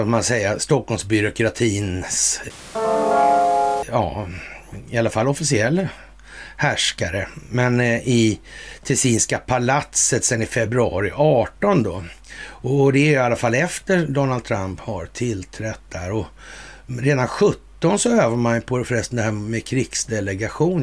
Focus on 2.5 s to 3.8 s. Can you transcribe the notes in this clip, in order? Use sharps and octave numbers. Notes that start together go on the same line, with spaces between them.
A3
F3
D4
G#4
C#4